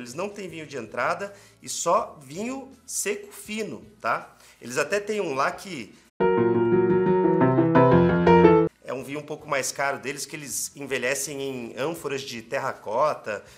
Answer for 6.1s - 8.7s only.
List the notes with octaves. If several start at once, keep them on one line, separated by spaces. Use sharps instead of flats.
F#3 A#4
A#2
A#2
F#3
F#3
F#3
E3
C3
E3
C3 B4
F2
F2
F2 A#4
E3 A4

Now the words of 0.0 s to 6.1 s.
Eles não têm vinho de entrada e só vinho seco fino, tá? Eles até têm um lá que